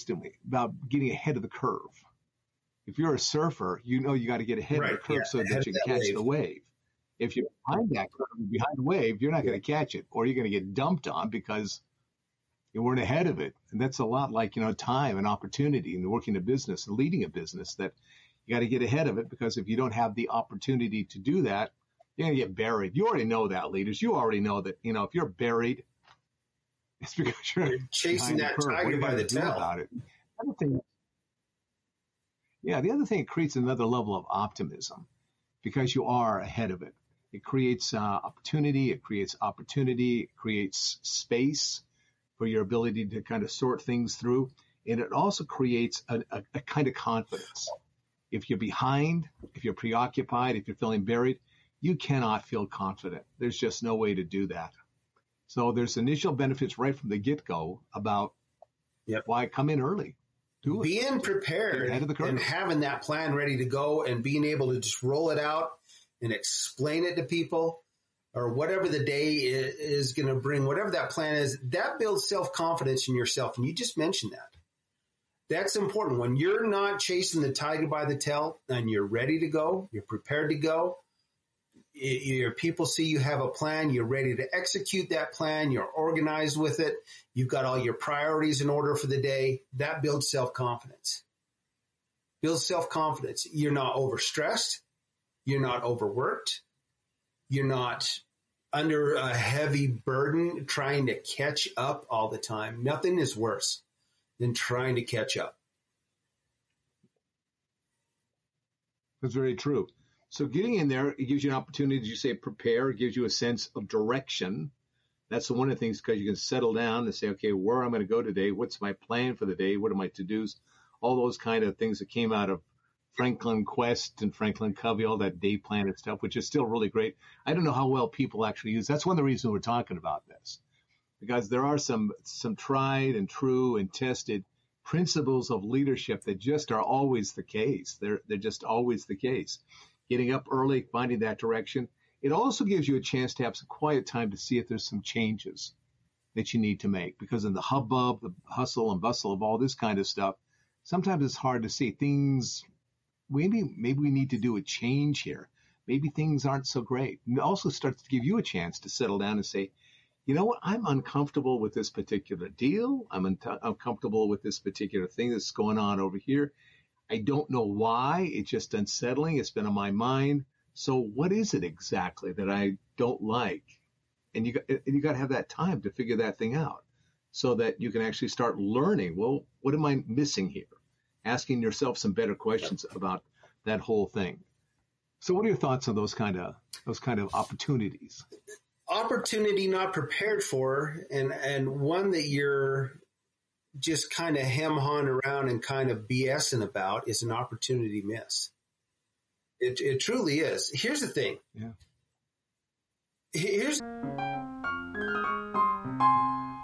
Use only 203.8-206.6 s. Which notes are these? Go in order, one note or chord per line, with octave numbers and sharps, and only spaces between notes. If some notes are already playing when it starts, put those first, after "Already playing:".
Already playing: A#3
C#3
G5
C4
F2 C#6 F6
G#3 G#6
G6
F6
D#6 G6
G#3 C#6 F6
G3 C6 D#6
C3
G#5 C6
C3